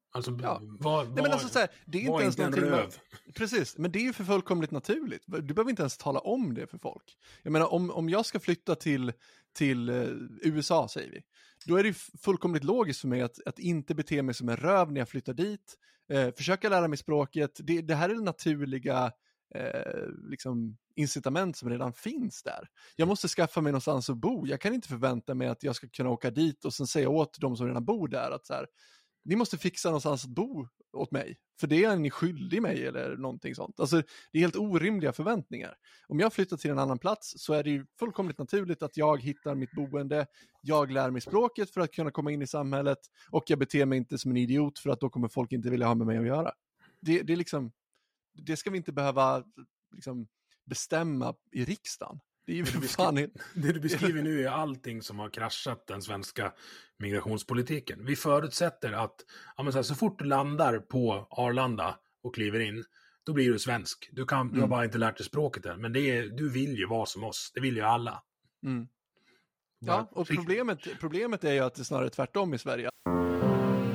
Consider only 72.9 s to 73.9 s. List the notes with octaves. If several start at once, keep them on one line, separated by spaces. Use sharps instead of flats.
F2 A#2 A#3
C3 G3 C4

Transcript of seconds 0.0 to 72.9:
Alltså, ja. vad, Nej, men alltså, så här, det är inte ens inte någonting... Röv. Precis, men det är ju för fullkomligt naturligt. Du behöver inte ens tala om det för folk. Jag menar, om, om jag ska flytta till, till uh, USA, säger vi, då är det fullkomligt logiskt för mig att, att inte bete mig som en röv när jag flyttar dit, uh, försöka lära mig språket. Det, det här är det naturliga uh, liksom, incitament som redan finns där. Jag måste skaffa mig någonstans att bo. Jag kan inte förvänta mig att jag ska kunna åka dit och sen säga åt de som redan bor där att så här, ni måste fixa någonstans att bo åt mig, för det är ni skyldig mig eller någonting sånt. Alltså, det är helt orimliga förväntningar. Om jag flyttar till en annan plats så är det ju fullkomligt naturligt att jag hittar mitt boende, jag lär mig språket för att kunna komma in i samhället och jag beter mig inte som en idiot för att då kommer folk inte vilja ha med mig att göra. Det, det, är liksom, det ska vi inte behöva liksom, bestämma i riksdagen. Det, ju det, du beskriver nu är allting som har kraschat den svenska migrationspolitiken. Vi förutsätter att ja, så, här, så fort du landar på Arlanda och kliver in, då blir du svensk. Du, kan, mm. du har mm. bara inte lärt dig språket än, men det är, du vill ju vara som oss. Det vill ju alla. Mm. Ja, och problemet, problemet är ju att det är snarare tvärtom i Sverige.